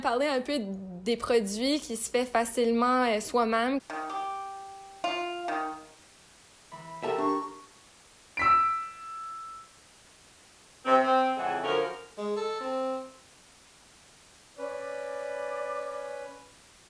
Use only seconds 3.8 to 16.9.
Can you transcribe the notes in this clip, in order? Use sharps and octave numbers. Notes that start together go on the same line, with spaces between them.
D#3
G4
F4
D#3
E3 B5
G4 A4 A#4 C5 E5 A5
D4 C#6
E6 B6 D7
C3 C4
C4
F2 C#3 E3 G#3 G#4 F#5
F#2 D3 F3 C#4 A#4
G#3
A4
C4
C#4 B4 D5